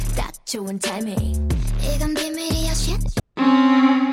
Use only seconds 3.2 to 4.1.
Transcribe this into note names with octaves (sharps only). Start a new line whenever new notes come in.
C4 C#4